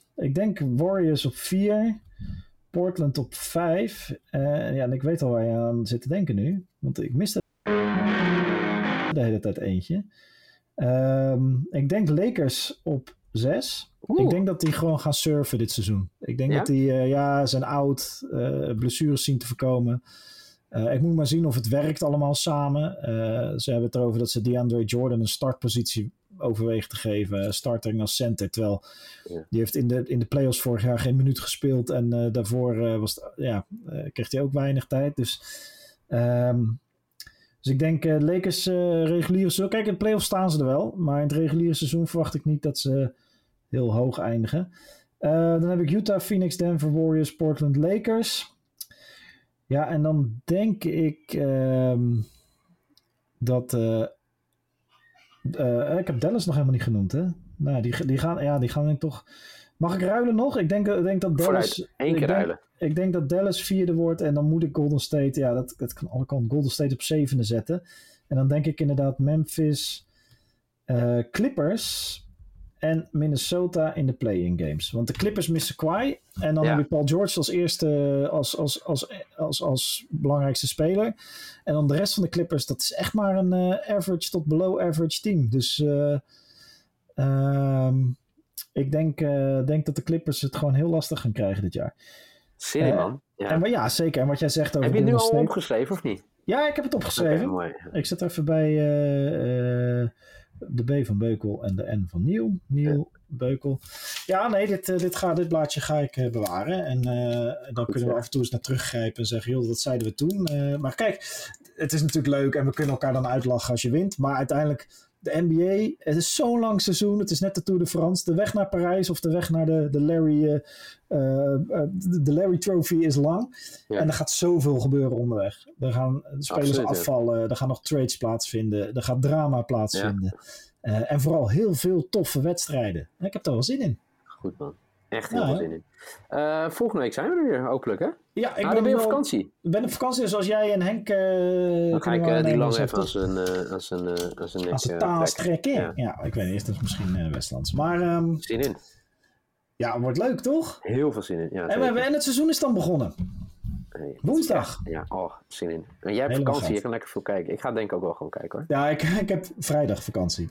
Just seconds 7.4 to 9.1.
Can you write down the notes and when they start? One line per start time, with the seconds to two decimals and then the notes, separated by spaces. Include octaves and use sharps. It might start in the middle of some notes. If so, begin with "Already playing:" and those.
7.67 G#2 G#3
7.94 F#3
8.06 F#3 A#3 D#4 F#4
8.19 F3
8.46 G#2
8.85 D#3 F#3 C4